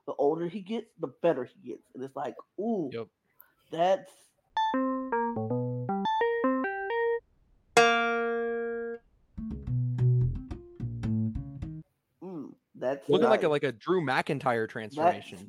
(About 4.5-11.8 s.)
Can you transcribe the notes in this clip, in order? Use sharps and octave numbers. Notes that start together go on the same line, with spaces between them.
A5
C4
A#3
A2
B2
G3
A5
A#4
C4
G4
A#4
A#3
A3
C#2
B2
B2
E1
C4
F4
A#1
A2
C#3
D#3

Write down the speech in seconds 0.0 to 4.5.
The older he gets, the better he gets, and it's like, ooh, yep that's